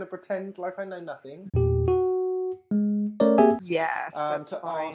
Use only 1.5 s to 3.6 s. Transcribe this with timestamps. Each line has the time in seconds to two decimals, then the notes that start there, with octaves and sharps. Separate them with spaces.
1.54 E2 A#2 G4
1.88 F#4
2.71 G#3
3.20 A3 C#4 A#4 C#5 D5
3.38 A#3 C4 G4 G#4 E5 G#5